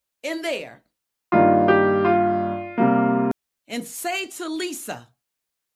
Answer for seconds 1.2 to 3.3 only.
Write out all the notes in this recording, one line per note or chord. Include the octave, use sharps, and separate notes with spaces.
G2 D#3 A#3 F4
G4
F4
C3 G3 A#3